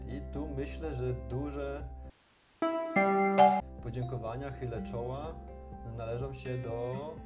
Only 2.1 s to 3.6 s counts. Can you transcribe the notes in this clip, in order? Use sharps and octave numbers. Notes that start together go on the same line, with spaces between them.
E4
G3 C7
D5 F#5 G#5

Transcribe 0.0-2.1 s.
I tu myślę, że duże